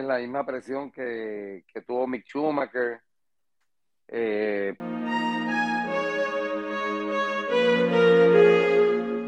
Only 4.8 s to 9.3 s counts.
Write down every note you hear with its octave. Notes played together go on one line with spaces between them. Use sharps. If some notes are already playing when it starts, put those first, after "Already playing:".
Already playing: F3 A#3 D#4
A#5
G#5
G#3 D#4 C#5
C#5
C#5
F3 A#3 C#4 B4
A#4
G#4